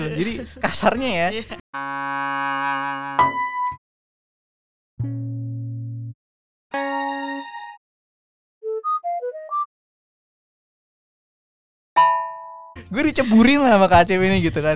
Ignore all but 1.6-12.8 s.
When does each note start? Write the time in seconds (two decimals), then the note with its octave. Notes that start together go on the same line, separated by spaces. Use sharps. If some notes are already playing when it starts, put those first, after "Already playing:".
1.74 C#3
3.19 B5
5.00 A#2 C#4
6.74 C#4 G#5 A#5
8.63 A4
8.84 D#6
9.04 F5
9.21 B4
9.33 D#5
9.50 D6
11.96 E5 G#5 A5 B5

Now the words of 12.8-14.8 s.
gue diceburin lah sama Kak Acep ini gitu kan.